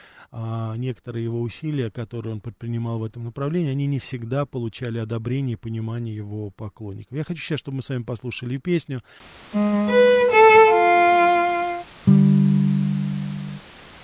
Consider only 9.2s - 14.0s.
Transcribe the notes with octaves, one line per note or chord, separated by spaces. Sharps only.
G#3
B4
A4
F4
D3 G3